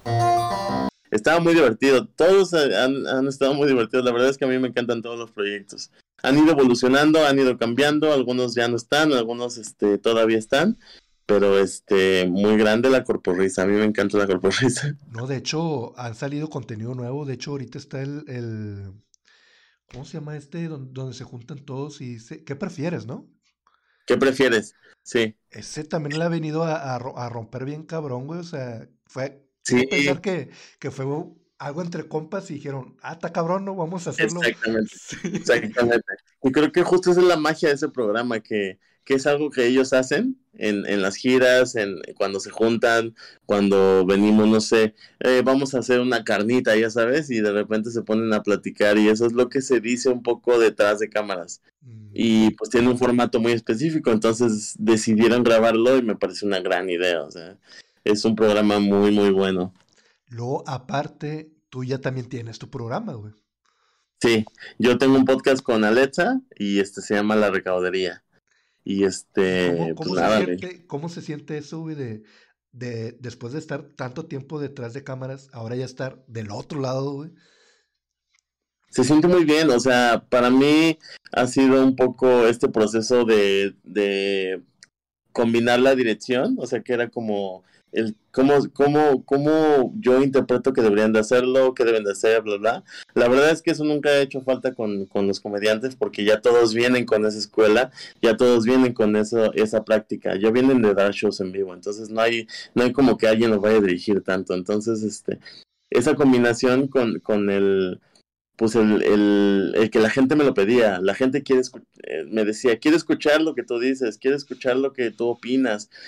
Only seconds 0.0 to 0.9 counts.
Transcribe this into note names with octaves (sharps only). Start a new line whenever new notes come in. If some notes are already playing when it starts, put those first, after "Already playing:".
A#2
F4
D6
G3
C2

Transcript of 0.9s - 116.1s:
Estaba muy divertido, todos han, han estado muy divertidos, la verdad es que a mí me encantan todos los proyectos. Han ido evolucionando, han ido cambiando, algunos ya no están, algunos este, todavía están, pero este, muy grande la corporrisa, a mí me encanta la corporrisa. No, de hecho, han salido contenido nuevo, de hecho ahorita está el, el ¿cómo se llama este? Donde, se juntan todos y dice, ¿qué prefieres, no? ¿Qué prefieres? Sí. Ese también le ha venido a, a, romper bien cabrón, güey, o sea, fue sí. pensar que, que fue algo entre compas y dijeron, ah, está cabrón, no, vamos a hacerlo. Exactamente, exactamente. Y creo que justo esa es la magia de ese programa, que, que es algo que ellos hacen en, en las giras, en cuando se juntan, cuando venimos, no sé, eh, vamos a hacer una carnita, ya sabes, y de repente se ponen a platicar y eso es lo que se dice un poco detrás de cámaras. Mm. Y pues tiene un formato muy específico, entonces decidieron grabarlo y me parece una gran idea, o sea, es un programa muy, muy bueno. Luego, aparte, tú ya también tienes tu programa, güey. Sí, yo tengo un podcast con Alexa y este se llama La Recaudería. Y este, ¿Cómo, pues se, siente, ¿cómo se siente eso, güey, de, de después de estar tanto tiempo detrás de cámaras, ahora ya estar del otro lado, güey? Se siente muy bien, o sea, para mí ha sido un poco este proceso de, de combinar la dirección, o sea que era como el cómo, cómo, cómo yo interpreto que deberían de hacerlo, que deben de hacer, bla, bla. La verdad es que eso nunca ha hecho falta con, con los comediantes porque ya todos vienen con esa escuela, ya todos vienen con eso, esa práctica, ya vienen de dar shows en vivo, entonces no hay, no hay como que alguien nos vaya a dirigir tanto, entonces este, esa combinación con, con el pues el, el, que la gente me lo pedía, la gente quiere eh, me decía, quiero escuchar lo que tú dices, quiero escuchar lo que tú opinas,